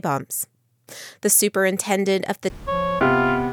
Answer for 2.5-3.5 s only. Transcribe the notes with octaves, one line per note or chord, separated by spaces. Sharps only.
F3 C#5
C3 B3 F4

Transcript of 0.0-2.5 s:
bumps. The superintendent of the